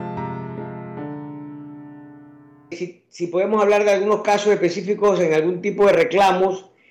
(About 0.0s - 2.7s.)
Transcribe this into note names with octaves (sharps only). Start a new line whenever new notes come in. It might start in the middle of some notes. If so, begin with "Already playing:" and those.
Already playing: C3 F3 G#3 A5
C3 A#5
F3 G#3
D3